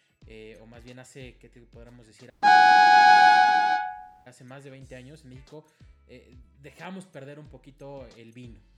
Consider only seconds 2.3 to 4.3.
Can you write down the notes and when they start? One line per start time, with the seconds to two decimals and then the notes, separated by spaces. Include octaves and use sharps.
2.44 F#5 G#5